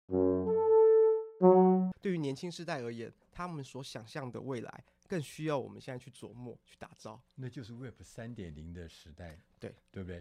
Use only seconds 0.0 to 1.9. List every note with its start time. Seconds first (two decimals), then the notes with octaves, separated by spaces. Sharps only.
0.11 F#2
0.46 A4
1.42 F#3